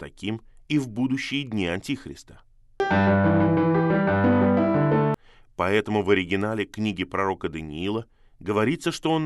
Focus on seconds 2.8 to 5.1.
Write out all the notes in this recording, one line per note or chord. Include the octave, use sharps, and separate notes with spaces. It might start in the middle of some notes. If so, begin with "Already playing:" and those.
Already playing: G4
G2
G2
E3
E3
E3
G4
G3
G2
B3
G3
E4
D3
A3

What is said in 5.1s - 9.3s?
Поэтому в оригинале книги пророка Даниила говорится, что он